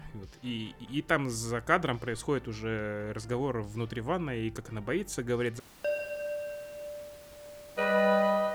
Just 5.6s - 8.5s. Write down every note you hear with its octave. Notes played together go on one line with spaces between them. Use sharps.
D5
G3 B4 D#5